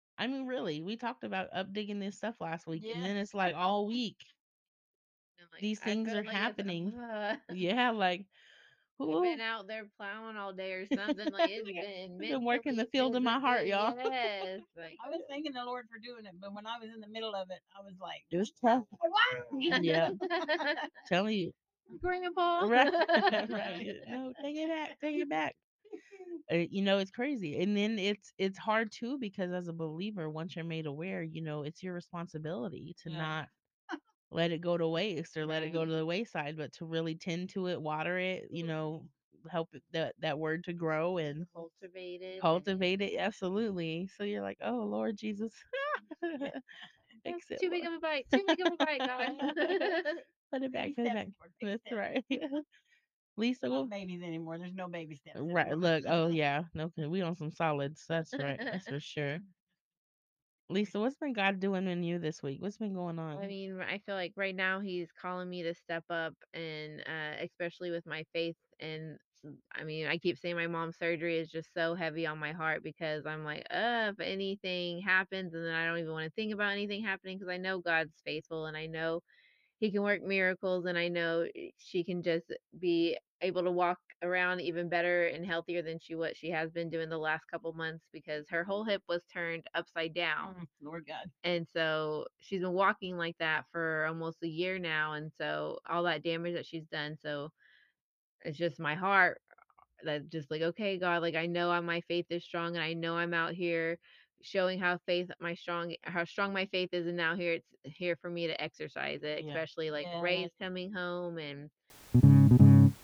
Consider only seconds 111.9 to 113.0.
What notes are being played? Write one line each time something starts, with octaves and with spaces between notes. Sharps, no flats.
B2
G#2 C#3
B2
G#2 C#3